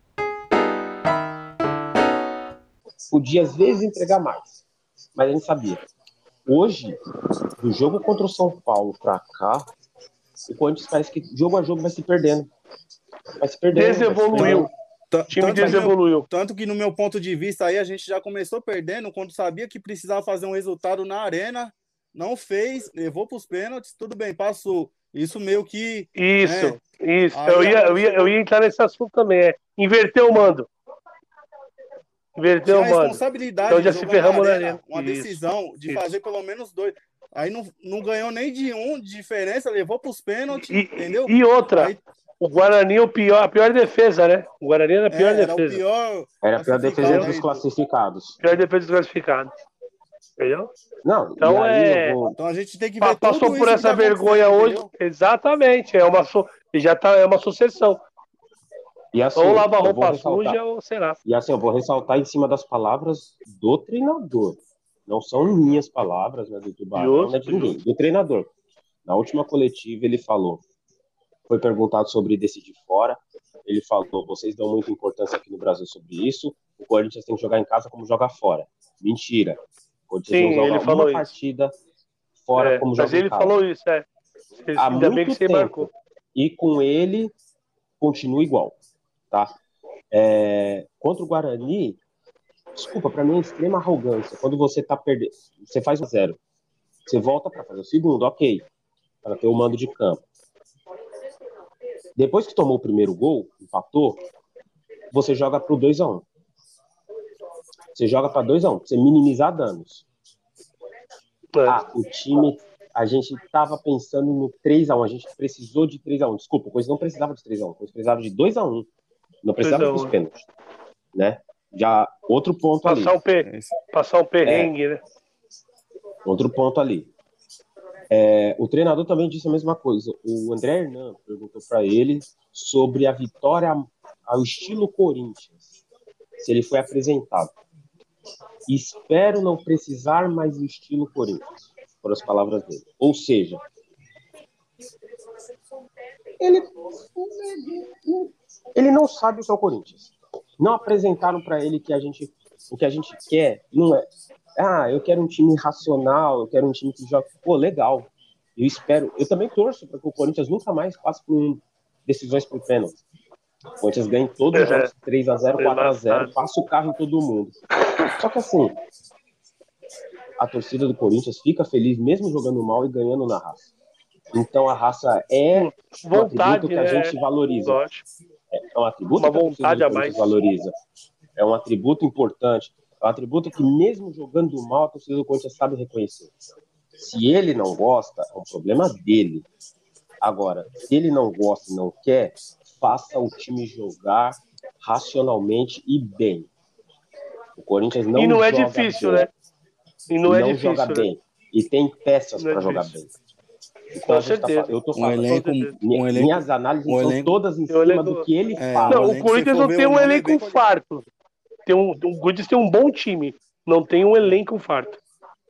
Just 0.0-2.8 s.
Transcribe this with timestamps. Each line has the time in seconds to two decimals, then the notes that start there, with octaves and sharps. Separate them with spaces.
0.18 G#4
0.51 G3 B3 D#4 F4 G#4 A4
1.05 D#3 E5 B5
1.60 D3 E4
1.95 B3 C#4 D#4 F#4 A4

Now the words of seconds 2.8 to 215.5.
Podia às vezes entregar mais. Mas a gente sabia. Hoje, do jogo contra o São Paulo pra cá, o Corinthians parece que jogo a jogo vai se perdendo. Vai se perdendo. Desevoluiu. O time desevoluiu. Tanto que, no meu ponto de vista, aí a gente já começou perdendo quando sabia que precisava fazer um resultado na arena. Não fez, levou para os pênaltis, tudo bem, passou. Isso meio que. Isso, né? isso. eu ia, eu, ia, eu ia entrar nesse assunto também. É. Inverter o mando. Inverteu, a responsabilidade então já se ferramos na arena. Uma isso, decisão de isso. fazer pelo menos dois. Aí não, não ganhou nem de um de diferença, levou para os pênaltis, e, entendeu? E outra, Aí... o Guarani é o pior, a pior defesa, né? O Guarani era a pior é, defesa. Era, pior era a pior defesa dos classificados. Pior defesa dos classificados. Entendeu? Não, então é. Vou... Então a gente tem que ver Passou por essa vergonha hoje. Entendeu? Exatamente. É uma, so... já tá, é uma sucessão. E assim, ou lava roupa suja ou será. E assim, eu vou ressaltar em cima das palavras do treinador. Não são minhas palavras, né, do Tubarão, não é de ninguém, do treinador. Na última coletiva ele falou, foi perguntado sobre decidir fora, ele falou, vocês dão muita importância aqui no Brasil sobre isso, o Corinthians tem que jogar em casa como jogar fora. Mentira. O Corinthians Sim, ele falou uma partida fora é, como jogar Mas ele falou isso, é. Há Ainda bem que você tempo. marcou. E com ele continua igual tá? É, contra o Guarani, desculpa, para mim é extrema arrogância. Quando você tá perdendo, você faz um zero, você volta para fazer o segundo, ok, para ter o mando de campo. Depois que tomou o primeiro gol, empatou, você joga pro 2 a 1 um. Você joga para 2 a 1 um, você minimizar danos. Ah, o time a gente estava pensando no 3 a 1 a gente precisou de 3 a 1 Desculpa, o Coisa não precisava de 3 a 1 o Coisa precisava de 2 a 1 não precisava dos pênaltis, né? Já outro ponto passar ali. Um per... Passar um perrengue, é. né? Outro ponto ali. É, o treinador também disse a mesma coisa. O André Hernan perguntou para ele sobre a vitória ao estilo Corinthians, se ele foi apresentado. Espero não precisar mais do estilo Corinthians, foram as palavras dele. Ou seja, ele ele não sabe o que é o Corinthians. Não apresentaram para ele que a gente, o que a gente quer não é. Ah, eu quero um time racional, eu quero um time que joga. Pô, legal. Eu espero. Eu também torço para que o Corinthians nunca mais passe por decisões por pênalti. O Corinthians ganha todos os jogos 3x0, 4x0, passa o carro em todo mundo. Só que assim, a torcida do Corinthians fica feliz mesmo jogando mal e ganhando na raça. Então a raça é Vontade, um que a né? gente valoriza. É um atributo Uma vontade a mais. valoriza. É um atributo importante. É um atributo que, mesmo jogando mal, a torcida do Corinthians sabe reconhecer. Se ele não gosta, é um problema dele. Agora, se ele não gosta e não quer, faça o time jogar racionalmente e bem. O Corinthians não E não é difícil, bem. né? e não, é não difícil, joga né? bem. E tem peças para jogar bem. Então, Com tá certeza. Tá, eu tô falando, um elenco, um elenco, minhas análises um são elenco, todas em cima elenco, do que ele é, fala. Não, o Corinthians não tem um elenco farto. Tem um, o Corinthians tem um bom time, não tem um elenco farto.